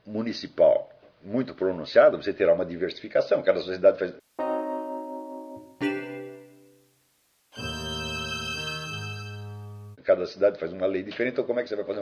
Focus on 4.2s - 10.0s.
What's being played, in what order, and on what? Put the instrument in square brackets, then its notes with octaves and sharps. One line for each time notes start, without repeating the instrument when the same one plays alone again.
[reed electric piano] C4 D#4 F#4 C#5 D#5 A#5
[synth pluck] C3 D4 G4 B4 C7 E7
[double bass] D#2 A2 [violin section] E6 G6
[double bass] D#3
G#2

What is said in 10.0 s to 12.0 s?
cada cidade faz uma lei diferente, então como é que você vai fazer